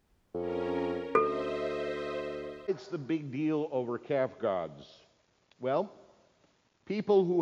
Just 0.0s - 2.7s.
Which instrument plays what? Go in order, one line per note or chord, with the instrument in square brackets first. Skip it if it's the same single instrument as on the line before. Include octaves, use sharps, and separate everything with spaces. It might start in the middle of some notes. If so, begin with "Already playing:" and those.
[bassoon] F2 [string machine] C#4 A#4
[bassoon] D2 [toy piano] A4 [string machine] C5 D#5 E5